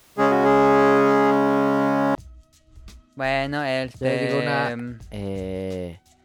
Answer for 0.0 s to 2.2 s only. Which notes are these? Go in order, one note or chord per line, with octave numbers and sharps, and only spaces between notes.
C#3 G#3 C#4 G#4
F#4
G#4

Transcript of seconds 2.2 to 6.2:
Bueno, Te digo este... una- Eh,